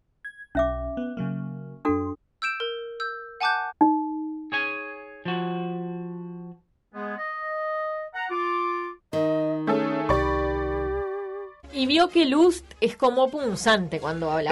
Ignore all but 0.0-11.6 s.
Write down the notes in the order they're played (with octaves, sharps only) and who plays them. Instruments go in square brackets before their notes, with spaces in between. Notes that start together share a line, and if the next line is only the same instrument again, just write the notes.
[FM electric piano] G#6
[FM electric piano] B1 [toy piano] C#4 E5 D6
[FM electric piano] B3
C#3 F#3 A#3
[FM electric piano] F#2 C6 [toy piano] D4 F#4 A4
[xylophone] E6 G6 D7 E7
A#4
E6 G6
F#5 G#5 A5 D6 F#6 G6
[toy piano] D#4
[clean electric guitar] G#4 C#5 G#5
F3 F#4
[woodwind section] G#3 B3 G#4
D#5
F#5 A#5
F4 D6
[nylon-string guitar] D#3 [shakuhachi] D#5
[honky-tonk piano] A3 G#4 A4 [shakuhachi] C#4
[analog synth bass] C2 [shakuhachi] G4 [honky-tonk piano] D5 B5 C#6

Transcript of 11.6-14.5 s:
Y vio que Lust es como punzante cuando habla.